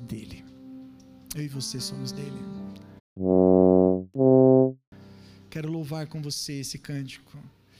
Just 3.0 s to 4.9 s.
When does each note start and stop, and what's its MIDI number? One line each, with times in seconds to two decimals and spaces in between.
3.19 4.00 42
4.18 4.66 48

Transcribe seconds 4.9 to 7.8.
Quero louvar com você esse cântico.